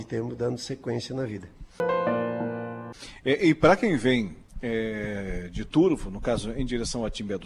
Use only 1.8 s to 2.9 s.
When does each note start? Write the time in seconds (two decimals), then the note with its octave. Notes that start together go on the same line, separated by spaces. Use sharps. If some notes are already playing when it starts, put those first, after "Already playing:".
Already playing: F3 B4
1.89 C5
2.06 A#2 D5
2.40 A#2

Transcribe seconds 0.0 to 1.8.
E temos dando sequência na vida.